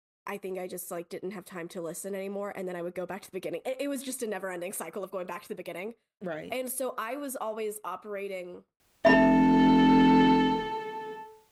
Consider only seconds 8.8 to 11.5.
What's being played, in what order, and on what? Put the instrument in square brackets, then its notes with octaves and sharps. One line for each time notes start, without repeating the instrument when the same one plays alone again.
[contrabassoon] F1 [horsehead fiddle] A4 [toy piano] E5 B5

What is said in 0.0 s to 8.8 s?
I think I just like didn't have time to listen anymore and then I would go back to the beginning. It, it was just a never-ending cycle of going back to the beginning. Right. And so I was always operating